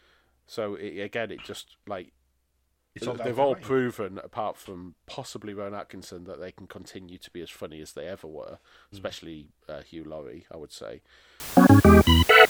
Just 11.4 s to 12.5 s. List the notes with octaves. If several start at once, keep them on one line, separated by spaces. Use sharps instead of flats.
F#3 B3 C#4
G#2 C#4
E2 G#3 G4
E2 B5
A4 B4 E5 F#5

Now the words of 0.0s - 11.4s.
So it, again, it just like It's all they've all proven, apart from possibly Rowan Atkinson, that they can continue to be as funny as they ever were. Mm. Especially uh, Hugh Laurie, I would say.